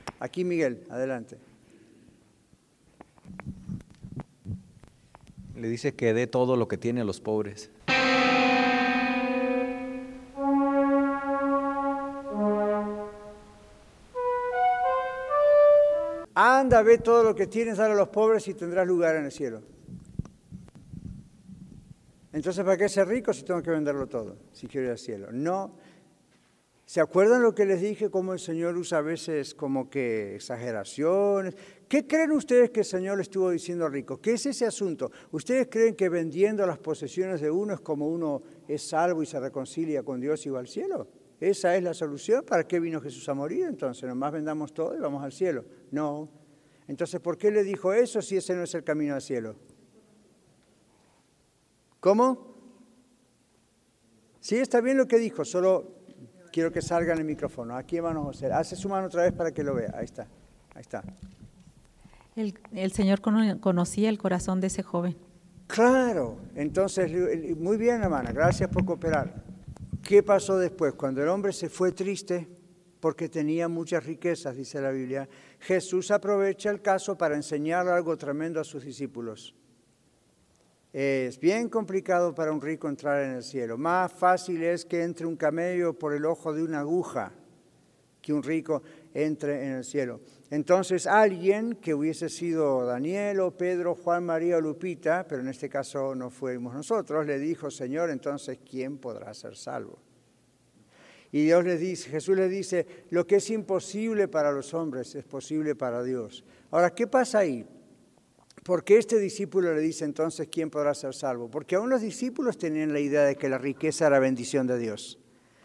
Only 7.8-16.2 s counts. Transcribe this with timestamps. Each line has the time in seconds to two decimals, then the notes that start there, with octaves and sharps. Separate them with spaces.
7.89 B3 C4
10.34 C#4
12.30 G#3
14.15 B4
14.52 F#5
14.84 C5
15.30 D5
15.91 E4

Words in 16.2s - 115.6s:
Anda, ve todo lo que tienes, a los pobres y tendrás lugar en el cielo. Entonces, ¿para qué ser rico si tengo que venderlo todo? Si quiero ir al cielo. No. ¿Se acuerdan lo que les dije, cómo el Señor usa a veces como que exageraciones? ¿Qué creen ustedes que el Señor le estuvo diciendo a rico? ¿Qué es ese asunto? ¿Ustedes creen que vendiendo las posesiones de uno es como uno es salvo y se reconcilia con Dios y va al cielo? ¿Esa es la solución? ¿Para qué vino Jesús a morir entonces? Nomás vendamos todo y vamos al cielo. No. Entonces, ¿por qué le dijo eso si ese no es el camino al cielo? ¿Cómo? Sí, está bien lo que dijo, solo quiero que salga en el micrófono. Aquí, hermano José. Hace su mano otra vez para que lo vea. Ahí está. Ahí está. El, el Señor conocía el corazón de ese joven. Claro. Entonces, muy bien, hermana. Gracias por cooperar. ¿Qué pasó después? Cuando el hombre se fue triste porque tenía muchas riquezas, dice la Biblia, Jesús aprovecha el caso para enseñar algo tremendo a sus discípulos. Es bien complicado para un rico entrar en el cielo. Más fácil es que entre un camello por el ojo de una aguja que un rico entre en el cielo. Entonces alguien que hubiese sido Daniel o Pedro, Juan, María o Lupita, pero en este caso no fuimos nosotros, le dijo, Señor, entonces ¿quién podrá ser salvo? Y Dios dice, Jesús le dice, lo que es imposible para los hombres es posible para Dios. Ahora, ¿qué pasa ahí? ¿Por qué este discípulo le dice entonces quién podrá ser salvo? Porque aún los discípulos tenían la idea de que la riqueza era bendición de Dios.